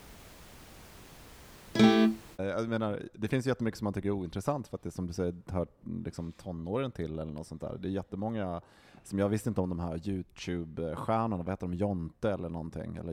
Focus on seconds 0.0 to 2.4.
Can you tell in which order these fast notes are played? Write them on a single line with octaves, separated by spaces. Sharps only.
E4 A3 G4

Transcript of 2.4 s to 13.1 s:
Jag menar, det finns jättemycket som man tycker är ointressant för att det som du säger hör liksom tonåren till eller något sånt där. Det är jättemånga som jag visste inte om de här Youtube-stjärnorna, vad heter de, Jonte eller någonting, eller